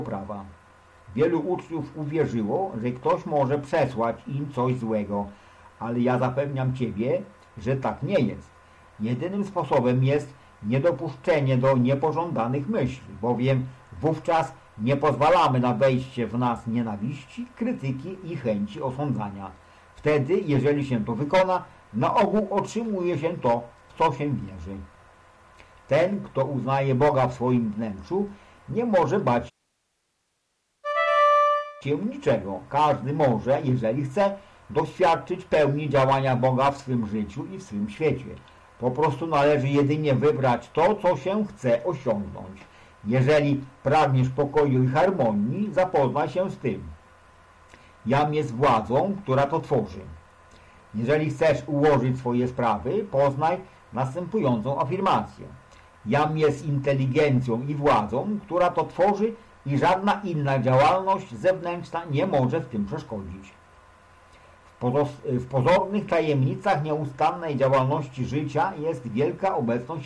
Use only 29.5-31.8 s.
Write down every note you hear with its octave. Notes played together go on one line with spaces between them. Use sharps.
D5
E5
D5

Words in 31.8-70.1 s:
się niczego. Każdy może, jeżeli chce, doświadczyć pełni działania Boga w swym życiu i w swym świecie. Po prostu należy jedynie wybrać to, co się chce osiągnąć. Jeżeli pragniesz pokoju i harmonii, zapoznaj się z tym. Jam jest władzą, która to tworzy. Jeżeli chcesz ułożyć swoje sprawy, poznaj następującą afirmację. Jam jest inteligencją i władzą, która to tworzy i żadna inna działalność zewnętrzna nie może w tym przeszkodzić. W pozornych tajemnicach nieustannej działalności życia jest wielka obecność